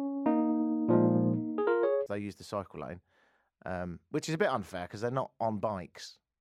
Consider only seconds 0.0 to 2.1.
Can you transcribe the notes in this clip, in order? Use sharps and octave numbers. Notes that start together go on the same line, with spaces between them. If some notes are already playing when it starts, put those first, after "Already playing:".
Already playing: C#4
A#3 D#4
A#2 F3 G#3
G#4
F4 A#4
G#4 C#5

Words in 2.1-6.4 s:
they use the cycle lane, um, which is a bit unfair because they're not on bikes.